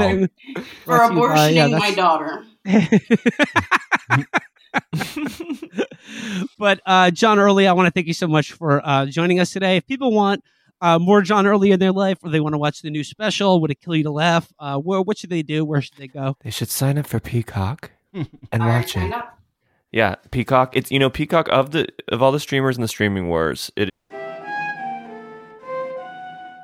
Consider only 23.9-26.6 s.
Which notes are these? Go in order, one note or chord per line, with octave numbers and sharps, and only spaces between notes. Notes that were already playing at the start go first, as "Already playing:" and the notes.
G4 E5
G#5
A#3 G5
A4
C5
F#5